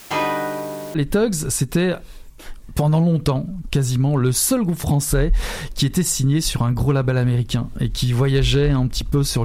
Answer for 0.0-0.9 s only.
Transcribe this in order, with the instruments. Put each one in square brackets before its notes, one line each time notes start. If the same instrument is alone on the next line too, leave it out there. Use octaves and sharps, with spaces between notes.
[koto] D3 G3 D#4 F#4 B4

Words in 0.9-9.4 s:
Les Tugs, c'était pendant longtemps, quasiment le seul groupe français qui était signé sur un gros label américain et qui voyageait un petit peu sur